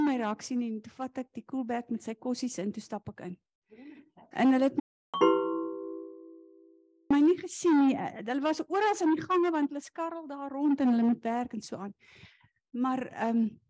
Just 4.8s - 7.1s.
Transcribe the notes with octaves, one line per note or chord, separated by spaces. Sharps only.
C#6
E4 G4 B4 C6